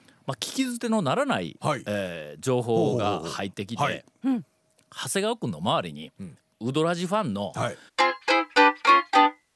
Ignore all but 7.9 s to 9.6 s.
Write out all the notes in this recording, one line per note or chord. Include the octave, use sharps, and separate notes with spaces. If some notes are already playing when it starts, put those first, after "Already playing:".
C4 F4 G#4
E4 G#4 C5
D4 G4 B4
A#3 C#4 F4
B3 D4 G4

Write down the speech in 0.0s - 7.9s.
まあ、聞き捨てのならない、はい。えー情報が入ってきて、はい。長谷川君の周りに、ウドラジファンのはい。